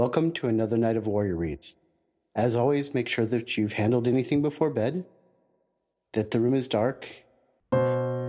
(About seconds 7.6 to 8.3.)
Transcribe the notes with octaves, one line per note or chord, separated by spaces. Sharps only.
B2 C5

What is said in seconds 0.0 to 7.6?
Welcome to another night of Warrior Reads. As always, make sure that you've handled anything before bed, that the room is dark,